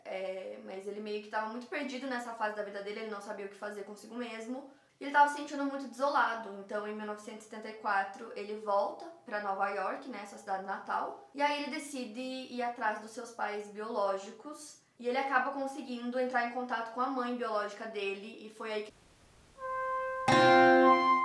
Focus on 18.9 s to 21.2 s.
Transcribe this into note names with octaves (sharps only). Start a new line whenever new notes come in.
C5
C4 F4 G5
C6